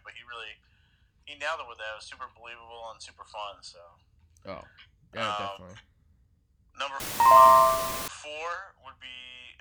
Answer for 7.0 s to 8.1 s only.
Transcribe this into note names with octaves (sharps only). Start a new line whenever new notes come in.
A#5
C6
E5
D6